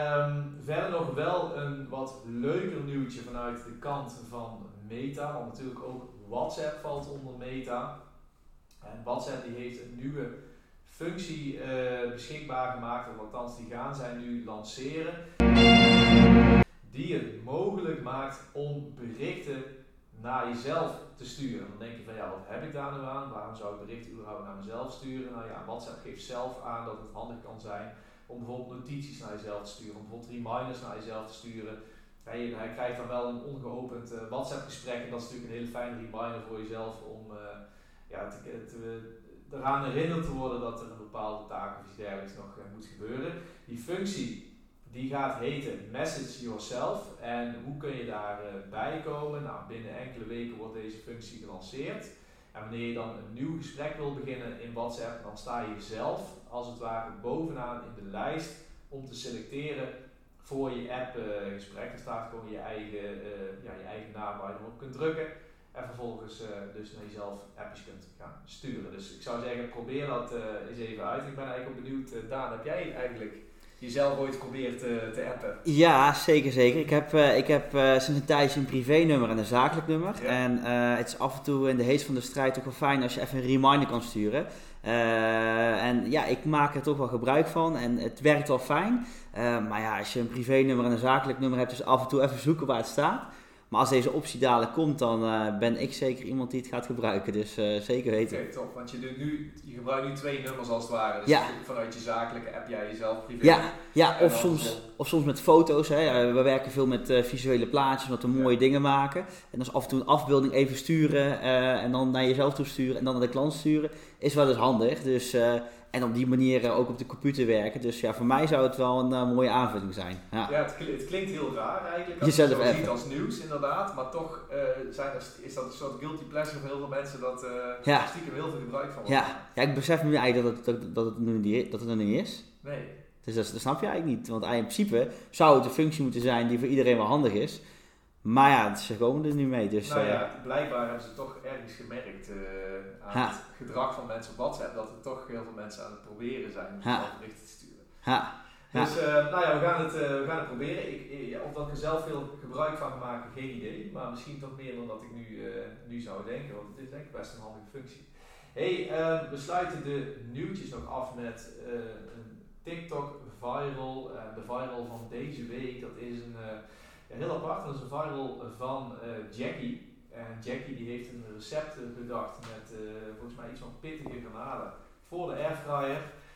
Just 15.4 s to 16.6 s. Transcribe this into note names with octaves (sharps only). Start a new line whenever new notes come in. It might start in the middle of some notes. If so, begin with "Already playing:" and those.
Already playing: C2 A#2 F#3 A#3
F5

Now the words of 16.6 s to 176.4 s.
die het mogelijk maakt om berichten naar jezelf te sturen. Dan denk je van ja, wat heb ik daar nu aan? Waarom zou ik berichten überhaupt naar mezelf sturen? Nou ja, WhatsApp geeft zelf aan dat het handig kan zijn om bijvoorbeeld notities naar jezelf te sturen, om bijvoorbeeld reminders naar jezelf te sturen. Hij, hij krijgt dan wel een ongeopend uh, WhatsApp gesprek en dat is natuurlijk een hele fijne reminder voor jezelf om uh, ja, te, te, eraan herinnerd te worden dat er een bepaalde taak of iets dergelijks nog uh, moet gebeuren. Die functie die gaat heten Message Yourself. En hoe kun je daarbij uh, komen? Nou, binnen enkele weken wordt deze functie gelanceerd. En wanneer je dan een nieuw gesprek wil beginnen in WhatsApp, dan sta je zelf als het ware bovenaan in de lijst om te selecteren voor je app uh, gesprek. Er staat gewoon je eigen, ja, je eigen naam waar je erop kunt drukken. En vervolgens uh, dus naar jezelf appjes kunt gaan sturen. Dus ik zou zeggen, probeer dat uh, eens even uit. Ik ben eigenlijk ook benieuwd, uh, Daan, heb jij eigenlijk jezelf ooit geprobeerd te appen? Ja, zeker, zeker. Ik heb, ik heb sinds een tijdje een privé-nummer en een zakelijk nummer. Ja. En het is af en toe in de heet van de strijd ook wel fijn als je even een reminder kan sturen. en ja, ik maak er toch wel gebruik van en het werkt wel fijn. maar ja, als je een privé-nummer en een zakelijk nummer hebt, dus af en toe even zoeken waar het staat. Maar als deze optie dadelijk komt, dan uh, ben ik zeker iemand die het gaat gebruiken. Dus uh, zeker weten. Oké, okay, top. Want je, doet nu, je gebruikt nu twee nummers als het ware. Dus ja. vanuit je zakelijke app jij jezelf privé. Ja, ja of, soms, of soms met foto's. Hè. We werken veel met uh, visuele plaatjes, wat we mooie ja. dingen maken. En dan is af en toe een afbeelding even sturen en dan naar jezelf toe sturen en dan naar de klant sturen. Is wel eens handig. Dus en op die manier ook op de computer werken. Dus ja, voor mij zou het wel een uh, mooie aanvulling zijn. Ja, ja het, klinkt, het, klinkt heel raar eigenlijk. Als Jezelf je het ziet als nieuws inderdaad. Maar toch uh, zijn er, is dat een soort guilty pleasure voor heel veel mensen dat ja. stiekem heel veel gebruik van. Ja. ja, ik besef nu eigenlijk dat het, dat, dat het, nu niet, dat het er niet is. Nee. Dus dat, dat snap je eigenlijk niet. Want in principe zou het een functie moeten zijn die voor iedereen wel handig is. Maar ja, ze komen er nu mee. Dus, nou ja, uh, blijkbaar hebben ze toch ergens gemerkt uh, aan ha. het gedrag van mensen op WhatsApp dat er toch heel veel mensen aan het proberen zijn om berichten te sturen. Ha. Dus uh, nou ja, we gaan het, we gaan het proberen. Ik, of dat ik er zelf veel gebruik van ga maken, geen idee. Maar misschien toch meer dan dat ik nu, nu zou denken, want het is denk ik best een handige functie. hey, ehm, we sluiten de nieuwtjes nog af met een TikTok viral. de viral van deze week, dat is een heel apart, dat is een viral van uh, Jackie. En Jackie die heeft een recept bedacht met volgens mij iets van pittige garnalen voor de airfryer.